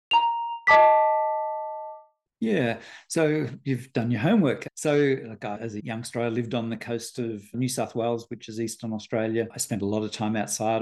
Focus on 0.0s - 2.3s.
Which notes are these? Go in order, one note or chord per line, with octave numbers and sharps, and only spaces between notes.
A#5 F7
D#5 A5 D6 B6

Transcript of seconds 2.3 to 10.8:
Yeah. So you've done your homework. So, like, as a youngster, I lived on the coast of New South Wales, which is Eastern Australia. I spent a lot of time outside.